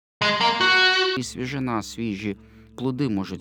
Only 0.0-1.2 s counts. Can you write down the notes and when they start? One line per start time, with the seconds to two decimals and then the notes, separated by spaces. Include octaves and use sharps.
0.22 G#3
0.41 A#3
0.61 F#4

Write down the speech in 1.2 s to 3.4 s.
і свіжина, свіжі плоди можуть